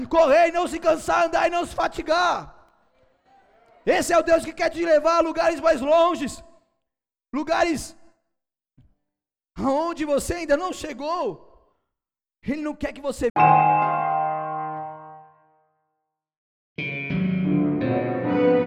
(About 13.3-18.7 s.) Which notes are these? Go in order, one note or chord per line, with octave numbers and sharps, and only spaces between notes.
D#3 C5 F#5 G#5 C6 E7
F5
C#3
G#1 F#3 G3
D2 D3 F4
G#2 B2 C4 F4 C#5
F2 B3 D4 B4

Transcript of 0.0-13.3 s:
correr e não se cansar, andar e não se fatigar. Esse é o Deus que quer te levar a lugares mais longes, lugares onde você ainda não chegou. Ele não quer que você